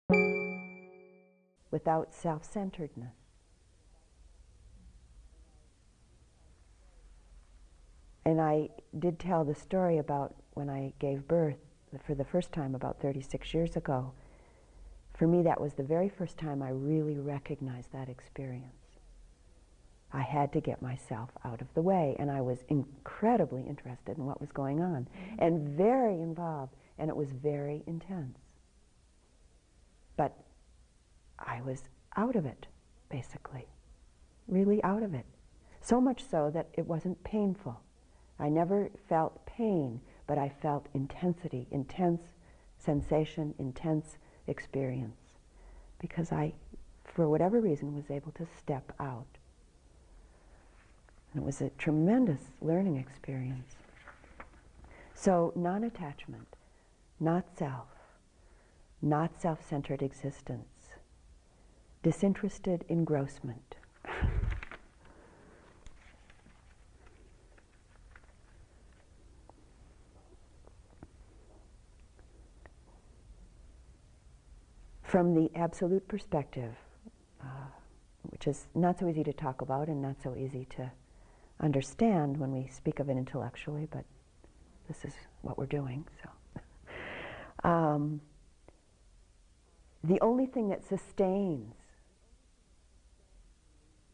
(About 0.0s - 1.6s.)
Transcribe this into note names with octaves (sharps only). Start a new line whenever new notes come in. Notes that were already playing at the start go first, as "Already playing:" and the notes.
F#3 G#4 D7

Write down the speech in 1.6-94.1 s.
without self-centeredness. And I did tell the story about when I gave birth for the first time about 36 years ago. For me, that was the very first time I really recognized that experience. I had to get myself out of the way, and I was incredibly interested in what was going on, mm-hmm. and very involved, and it was very intense. But I was out of it, basically. Really out of it. So much so that it wasn't painful. I never felt pain, but I felt intensity, intense sensation, intense experience. Because I, for whatever reason, was able to step out. And it was a tremendous learning experience. So, non attachment, not self, not self centered existence, disinterested engrossment. From the absolute perspective, uh, which is not so easy to talk about and not so easy to understand when we speak of it intellectually, but this is what we're doing. So, um, the only thing that sustains